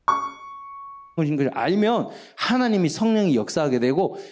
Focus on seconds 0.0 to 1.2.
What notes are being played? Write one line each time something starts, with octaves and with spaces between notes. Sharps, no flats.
C#6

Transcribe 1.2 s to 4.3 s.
것인지 알면 하나님이 성령이 역사하게 되고